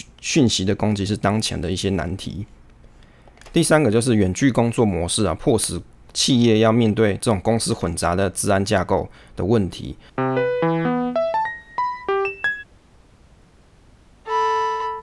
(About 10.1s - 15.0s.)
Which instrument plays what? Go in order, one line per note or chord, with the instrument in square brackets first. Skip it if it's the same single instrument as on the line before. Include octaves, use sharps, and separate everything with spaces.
[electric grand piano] C3
B4
E3
B3
E5
A5
A#6
B5
G4
E7
G#6
[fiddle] A4 B5